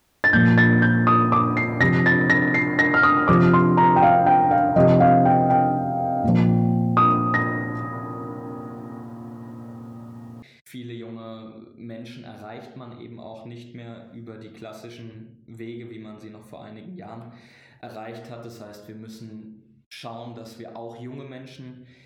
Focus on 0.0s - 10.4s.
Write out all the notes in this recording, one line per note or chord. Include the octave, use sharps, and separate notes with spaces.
A6
A#2 F3 G6
A6
G6
D#6
D6
C7
C3 F3 A#6
A6
A#6
C7
A#6
F6
D#6
C3 F3 D6
C6
A#5
G5
F5
G5
F5
C3 F3 D#5
F5
G5
G5
A#2 F3
D#6
A#6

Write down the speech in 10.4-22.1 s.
Viele junge Menschen erreicht man eben auch nicht mehr über die klassischen Wege, wie man sie noch vor einigen Jahren erreicht hat. Das heißt, wir müssen schauen, dass wir auch junge Menschen